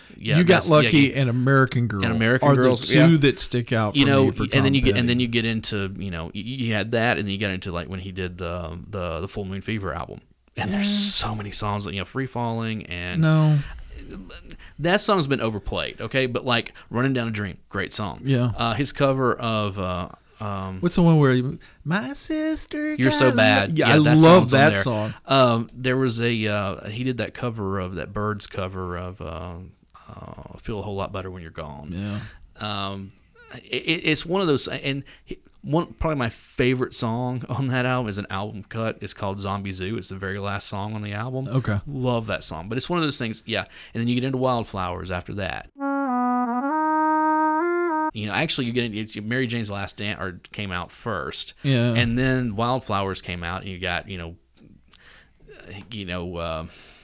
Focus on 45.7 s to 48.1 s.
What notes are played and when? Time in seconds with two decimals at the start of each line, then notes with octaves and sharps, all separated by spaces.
45.78 C#4
46.09 B3
46.45 A#3
46.53 B3
46.61 C#4
46.70 D#4
47.61 F4
47.91 D#4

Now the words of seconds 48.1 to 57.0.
You know, actually, you get into Mary Jane's Last Dance or came out first. Yeah. and then Wildflowers came out, and you got you know, uh, you know, uh,